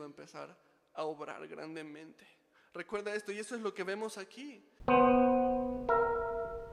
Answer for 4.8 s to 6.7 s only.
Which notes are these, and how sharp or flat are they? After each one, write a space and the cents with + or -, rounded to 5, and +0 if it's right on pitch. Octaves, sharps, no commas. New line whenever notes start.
B3 +0 C5 +5
A#4 +0 E5 +25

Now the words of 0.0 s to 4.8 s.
va a empezar a obrar grandemente. Recuerda esto, y eso es lo que vemos aquí.